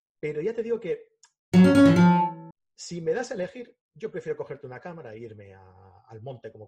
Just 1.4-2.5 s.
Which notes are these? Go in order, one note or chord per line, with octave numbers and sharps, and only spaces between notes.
F#3
C#4
C#4
E3
F3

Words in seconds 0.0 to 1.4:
Pero ya te digo que